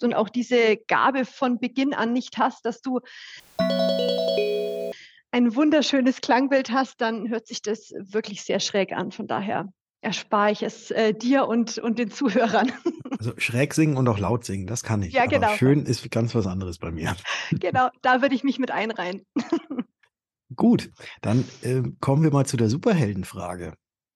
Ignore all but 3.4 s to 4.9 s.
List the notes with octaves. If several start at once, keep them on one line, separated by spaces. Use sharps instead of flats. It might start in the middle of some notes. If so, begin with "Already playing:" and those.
F#3 B3 E5
C#5
E5
C#5
B4
C#5
E5
C#5
G#4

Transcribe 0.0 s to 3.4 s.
und auch diese Gabe von Beginn an nicht hast, dass du